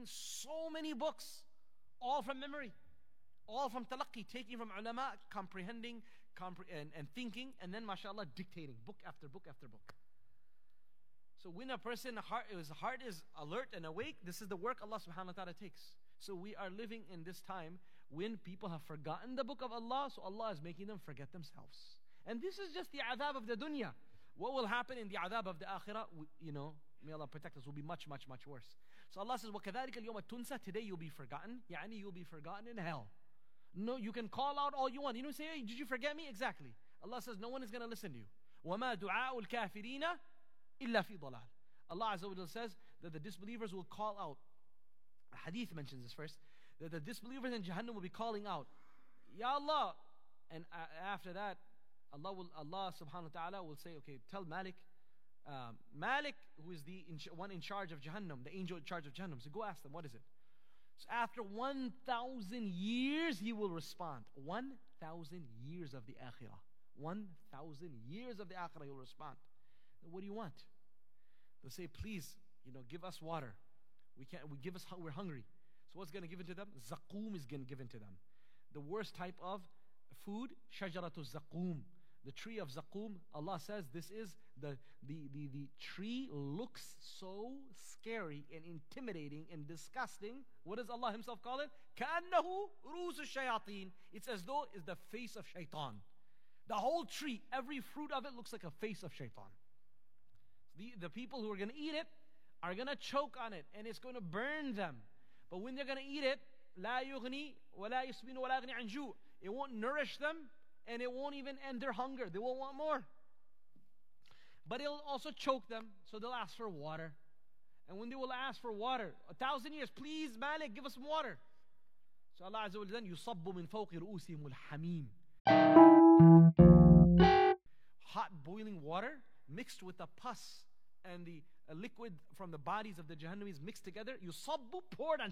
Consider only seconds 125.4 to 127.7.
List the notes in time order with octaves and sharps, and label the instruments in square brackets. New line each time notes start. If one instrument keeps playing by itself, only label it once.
[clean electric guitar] D#4 E5 G5
[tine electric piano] E4 G#5
[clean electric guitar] E3
[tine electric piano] A1 F3 [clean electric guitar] D#2
[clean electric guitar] F#4 G#4 G5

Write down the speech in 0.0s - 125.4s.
so many books, all from memory all from talaqi, taking from ulama, comprehending compre- and, and thinking, and then, mashallah, dictating book after book after book. So when a person heart, his heart is alert and awake, this is the work Allah subhanahu wa ta'ala takes. So we are living in this time when people have forgotten the book of Allah, so Allah is making them forget themselves. And this is just the adab of the dunya. What will happen in the adab of the akhirah, you know, may Allah protect us, will be much, much, much worse. So Allah says, وَكَذَلِكَ الْيَوْمَ تُنْسَى Today you'll be forgotten, يعني you'll be forgotten in hell. No, you can call out all you want. You know, say, hey, did you forget me? Exactly. Allah says, no one is going to listen to you. وَمَا دُعَاءُ الْكَافِرِينَ إِلَّا فِي ضَلَالٍ Allah Azza wa says that the disbelievers will call out. A hadith mentions this first. That the disbelievers in Jahannam will be calling out, Ya Allah. And uh, after that, Allah will Allah subhanahu wa ta'ala will say, okay, tell Malik, um, Malik, who is the in, one in charge of Jahannam, the angel in charge of Jahannam. So go ask them, what is it? So after 1,000 years, he will respond. 1,000 years of the akhirah. 1,000 years of the akhirah, he'll respond. What do you want? They'll say, please, you know, give us water. We can't, we give us, we're hungry. So what's going to give to them? Zaqum is going to give to them. The worst type of food, shajaratu zaqum the tree of Zaqum, Allah says this is the, the, the, the tree looks so scary and intimidating and disgusting. What does Allah Himself call it? كَأَنَّهُ رُوسُ الشَّيَاطِينَ It's as though it's the face of shaitan. The whole tree, every fruit of it looks like a face of shaitan. The, the people who are going to eat it are going to choke on it and it's going to burn them. But when they're going to eat it, لا يغني ولا يسمن ولا يغني عن It won't nourish them and it won't even end their hunger. They will want more. But it'll also choke them, so they'll ask for water. And when they will ask for water, a thousand years, please, Malik, give us some water. So Allah Azza wa then yusabbu min fawqi ru'usihim hamim